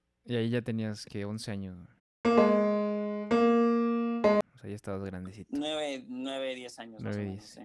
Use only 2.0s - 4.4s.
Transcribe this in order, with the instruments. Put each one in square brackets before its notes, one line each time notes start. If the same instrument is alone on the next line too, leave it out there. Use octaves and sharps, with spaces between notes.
[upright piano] A#3
G#3
A#3
G#3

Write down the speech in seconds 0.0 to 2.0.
Y ahí ya tenías que 11 años.